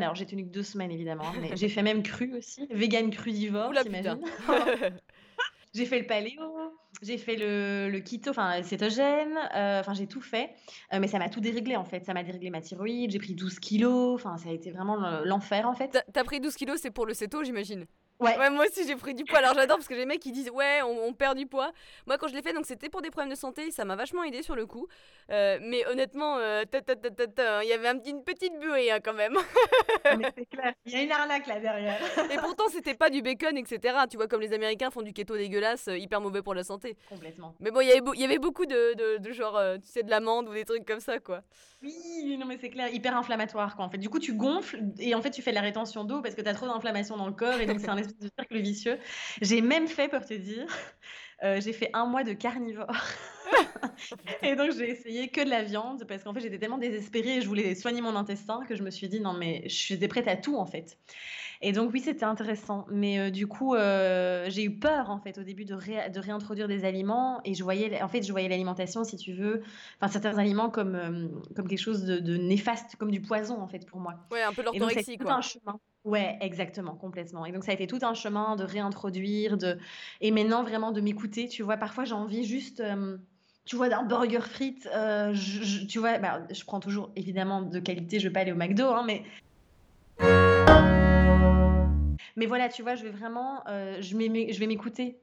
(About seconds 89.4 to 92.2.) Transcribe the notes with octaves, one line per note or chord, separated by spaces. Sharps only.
F#2 A#4 C#5
D2 F#3 C#4 D#4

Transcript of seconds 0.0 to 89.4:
Alors, j'ai tenu que deux semaines, évidemment. hein, mais j'ai fait même cru aussi. Vegan crudivore, t'imagines? J'ai fait le paléo. J'ai fait le, keto, enfin, cétogène. euh, Enfin, j'ai tout fait. Euh, mais ça m'a tout déréglé, en fait. Ça m'a déréglé ma thyroïde. J'ai pris 12 kilos. Enfin, ça a été vraiment le- l'enfer, en fait. T'as pris 12 kilos, c'est pour le céto, j'imagine? Ouais. Ouais, moi aussi j'ai pris du poids. Alors j'adore parce que les mecs qui disent ouais, on, on perd du poids. Moi quand je l'ai fait, donc c'était pour des problèmes de santé, ça m'a vachement aidé sur le coup. Euh, mais honnêtement, euh, ta, ta, ta, ta, ta, il y avait un une petite buée hein, quand même. C'est clair. Il y a une arnaque là derrière. Et pourtant c'était pas du bacon, etc. Tu vois, comme les Américains font du keto dégueulasse, euh, hyper mauvais pour la santé. Complètement. Mais bon, il y avait beau- il y avait beaucoup de, de, de genre, euh, tu sais, de l'amande ou des trucs comme ça quoi. Oui, non, mais c'est clair. Hyper inflammatoire, quoi. En fait, du coup, tu gonfles et en fait, tu fais de la rétention d'eau parce que tu as trop d'inflammation dans le corps et donc c'est un de cercle vicieux. J'ai même fait, pour te dire, euh, j'ai fait un mois de carnivore. et donc, j'ai essayé que de la viande parce qu'en fait, j'étais tellement désespérée et je voulais soigner mon intestin que je me suis dit, non, mais je suis prête à tout, en fait. Et donc, oui, c'était intéressant. Mais euh, du coup, euh, j'ai eu peur, en fait, au début de, ré- de réintroduire des aliments et je voyais, en fait, je voyais l'alimentation, si tu veux, enfin, certains aliments comme, euh, comme quelque chose de, de néfaste, comme du poison, en fait, pour moi. Ouais, un peu l'orthorexie tout quoi. un chemin. Ouais, exactement, complètement. Et donc ça a été tout un chemin de réintroduire, de et maintenant vraiment de m'écouter. Tu vois, parfois j'ai envie juste, hem, tu vois, d'un burger frites. heu, je tu vois, bah, je prends toujours évidemment de qualité, je vais pas aller au McDo, hein, mais